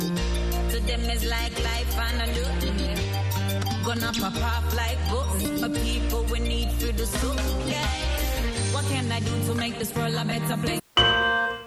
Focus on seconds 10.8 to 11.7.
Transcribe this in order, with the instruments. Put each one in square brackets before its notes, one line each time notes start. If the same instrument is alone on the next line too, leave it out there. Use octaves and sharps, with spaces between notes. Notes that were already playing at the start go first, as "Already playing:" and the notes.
[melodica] A#3 C5 [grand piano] F#7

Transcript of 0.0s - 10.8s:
To them is like life and I look. Yeah. Gonna pop off like books. My people we need for the soup. What can I do to make this world a better place?